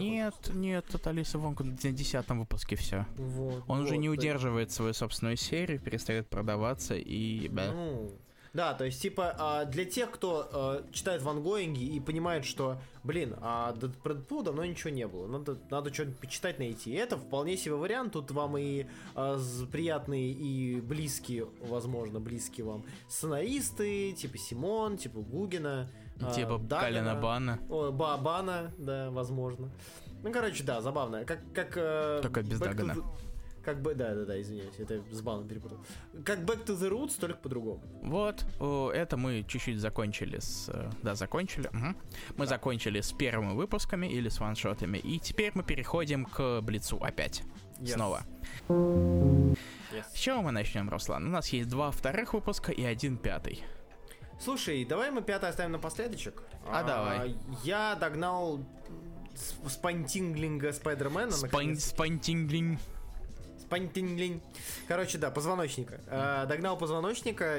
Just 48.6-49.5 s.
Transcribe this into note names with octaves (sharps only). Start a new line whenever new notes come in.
F3
F2
C#3